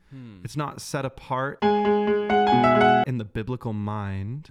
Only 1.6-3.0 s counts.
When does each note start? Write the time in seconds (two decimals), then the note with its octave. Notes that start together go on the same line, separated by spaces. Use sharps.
1.62 G#3 G#5
1.85 G#3
2.07 G#3
2.29 G#3 F#5
2.47 G#5
2.52 B2
2.64 E5
2.75 G#3
2.81 F#5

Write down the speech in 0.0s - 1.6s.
Hmm. It's not set apart